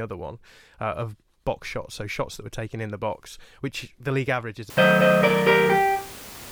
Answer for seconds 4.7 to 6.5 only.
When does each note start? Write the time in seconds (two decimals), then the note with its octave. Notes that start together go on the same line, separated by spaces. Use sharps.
4.77 D#3 F#3 A3 C5 D#5
5.00 C5 D#5
5.23 A#4 D5
5.47 G4 A#4
5.70 G4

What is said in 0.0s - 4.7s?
other one uh, of box shots, so shots that were taken in the box, which the league average is